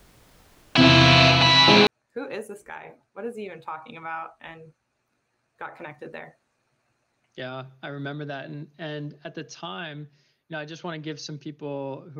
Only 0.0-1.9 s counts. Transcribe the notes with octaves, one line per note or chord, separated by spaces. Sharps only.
E2 C3 F3 E4
E3 B5
D3 G#3 C4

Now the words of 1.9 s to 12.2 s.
"Who is this guy? What is he even talking about?" And got connected there. Yeah, I remember that. And and at the time, you know, I just want to give some people who